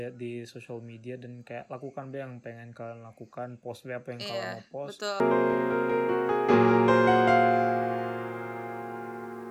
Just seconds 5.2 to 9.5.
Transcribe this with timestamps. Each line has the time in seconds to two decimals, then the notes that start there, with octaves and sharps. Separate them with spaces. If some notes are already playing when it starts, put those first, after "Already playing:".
Already playing: C3 F#3 A#3 G#4 A#4
5.31 C5
5.50 A#4
5.70 A#4
5.89 A#4
6.09 F#4
6.29 G#4
6.49 A#2 F#3 A#3 G#4
6.68 A#4
6.88 C5
7.07 F#5
7.27 F5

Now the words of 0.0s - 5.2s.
lihat di social media dan kayak lakukan be yang pengen kalian lakukan, post be apa yang kalian iya mau post.